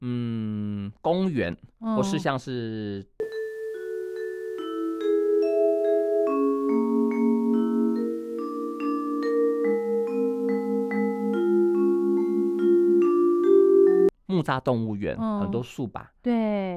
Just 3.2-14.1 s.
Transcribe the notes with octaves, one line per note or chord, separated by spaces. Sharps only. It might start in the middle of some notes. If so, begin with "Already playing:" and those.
Already playing: A4
A4
F#4
A4
E4
G#4
E5
G#4
C#4
A#3
A#3
E4
A#4
D4
D4
A#4
G#3
C4
G#3
G#3
F4
C#4
A3
F4
D4
G4
F#3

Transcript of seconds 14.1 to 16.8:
木栅动物园，嗯。很多树吧，对。